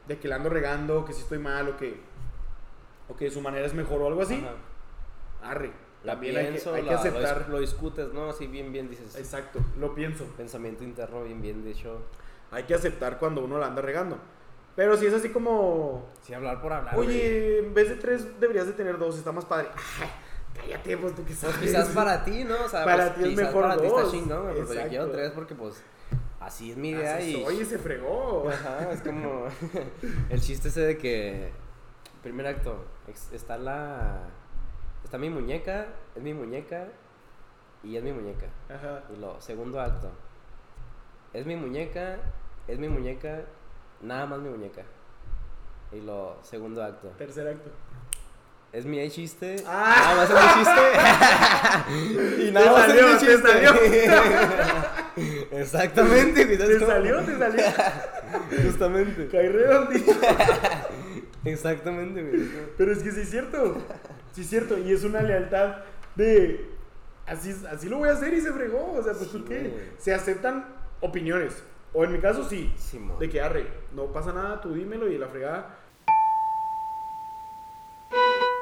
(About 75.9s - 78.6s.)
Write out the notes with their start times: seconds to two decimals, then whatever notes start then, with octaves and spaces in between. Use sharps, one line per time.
76.08 A5
78.13 B4 B5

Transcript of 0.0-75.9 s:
De que la ando regando, que sí estoy mal, o que, o que su manera es mejor o algo así, Ajá. arre. La También hay que, pienso, hay que la- lo aceptar. Lo, discutes, ¿no? Así bien, bien dices. Exacto, lo pienso. Pensamiento interno bien, bien dicho. Hay que aceptar cuando uno la anda regando. Pero si es así como, Sí, hablar por hablar. güey. oye, en vez de tres deberías de tener dos, está más padre. Ay, cállate, pues tú que Pues quizás para ti, ¿no? O sea, Para pues, ti es quizás mejor para ti dos. está chingón, güey, pero yo quiero tres porque, pues, así es mi idea Así y... soy y se fregó. Ajá, es como el chiste ese de que primer acto está la está mi muñeca, es mi muñeca y es mi muñeca. Ajá. Y lo segundo acto es mi muñeca, es mi muñeca, nada más mi muñeca. Y lo segundo acto Tercer acto. es mi chiste, Ah. nada más es mi chiste. y Te nada más salió, es mi te chiste. Exactamente, güey, ¿sabes ¿Te cómo? salió? ¿Te salió? Justamente. Caí redondito. Exactamente, güey. Pero es que sí es cierto. Sí es cierto. Y es una lealtad de. Así, así lo voy a hacer y se fregó. O sea, pues Sí, qué. güey. Se aceptan opiniones. O en mi caso sí. Simón. De que arre, no pasa nada, tú dímelo y la fregada.